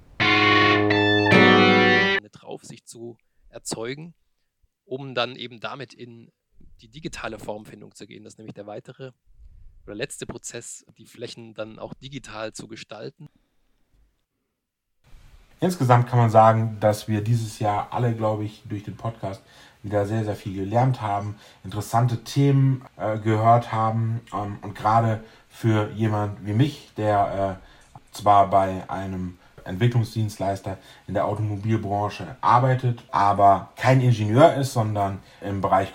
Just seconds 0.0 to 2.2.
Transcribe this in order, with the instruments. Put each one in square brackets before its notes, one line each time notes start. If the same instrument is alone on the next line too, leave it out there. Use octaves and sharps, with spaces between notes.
[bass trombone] G#2 [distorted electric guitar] F4 F#4
[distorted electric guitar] A5
[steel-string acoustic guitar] F#3 B3 [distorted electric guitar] G4 D5